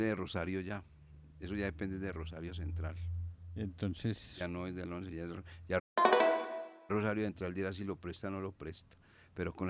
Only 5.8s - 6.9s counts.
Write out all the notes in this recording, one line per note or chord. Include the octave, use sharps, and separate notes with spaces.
F4
F#4
B4
E4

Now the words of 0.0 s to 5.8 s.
de Rosario ya. Eso ya depende de Rosario Central. Entonces, Ya no es del 11, ya, es- ya